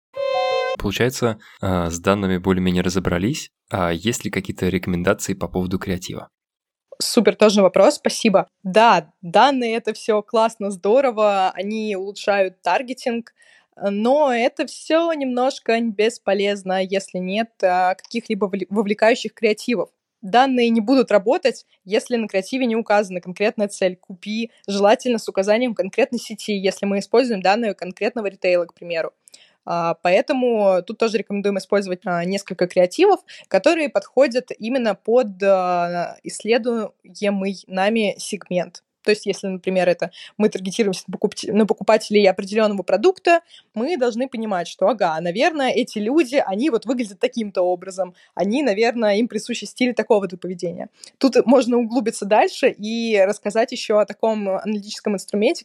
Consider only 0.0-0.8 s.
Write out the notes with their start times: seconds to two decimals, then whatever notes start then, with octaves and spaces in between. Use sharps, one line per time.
0.17 C5 C#5
0.34 F#5
0.51 A#4